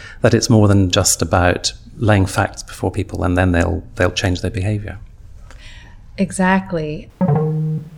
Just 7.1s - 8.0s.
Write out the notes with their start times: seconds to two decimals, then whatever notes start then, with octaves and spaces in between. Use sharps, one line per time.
7.21 F#3
7.28 D3
7.35 D#3